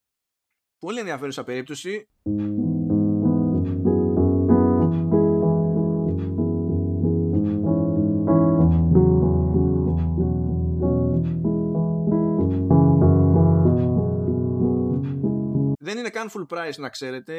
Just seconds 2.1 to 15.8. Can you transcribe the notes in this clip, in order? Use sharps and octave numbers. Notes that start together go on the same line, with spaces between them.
G#2
B3
E3
G#2
E3 B3
F#2
F#3 B3 E4 G#4
F#2
F#3 B3 E4 G#4
E3
G#3 E4 G#4
E3
G#3 E4 G#4
F#2
E3 B3 E4 G#4
F#2
E3 B3 E4 G#4
G#2
E3 C#4 E4
G#2
E3 C#4 E4
E2
C#3 F#3
E2
C#3 F#3
E2
B2 F#3 C#4 F#4
E2
B2 F#3 C#4 F#4
E3
G#3 E4
E3
G#3 E4
F#2
C#3 E3
F#2
C#3 E3
B2
F#3 B3 G#4
B2
F#3 B3 G#4
C#3
G#3 E4 G#4
C#3